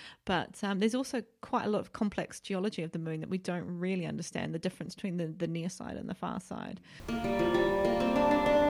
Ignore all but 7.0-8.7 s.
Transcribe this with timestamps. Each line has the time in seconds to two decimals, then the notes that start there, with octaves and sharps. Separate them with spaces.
7.08 A#3
7.24 G3
7.39 F3
7.54 G3
7.85 A#3
8.00 C4
8.16 D4
8.31 D4
8.46 D4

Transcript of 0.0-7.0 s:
but um, there's also quite a lot of complex geology of the moon that we don't really understand the difference between the, the near side and the far side.